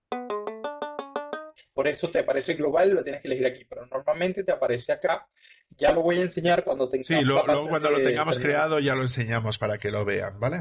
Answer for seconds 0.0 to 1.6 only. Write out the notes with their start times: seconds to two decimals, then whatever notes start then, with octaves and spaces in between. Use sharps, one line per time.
0.12 B3
0.30 G#3
0.47 A3
0.64 D4
0.82 D4
0.99 C#4
1.16 D4
1.33 D#4